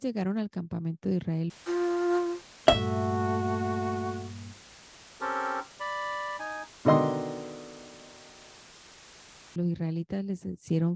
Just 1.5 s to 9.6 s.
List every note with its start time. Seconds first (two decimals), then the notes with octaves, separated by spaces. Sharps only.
1.67 F4
2.68 G2 A#2 A3 F#4 E5
5.21 C4 C#4 G4 A4 A#4
5.80 D5 B5
6.39 D#4 G#5
6.85 B2 D3 D#3 D#5 C6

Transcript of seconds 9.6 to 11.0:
los israelitas les hicieron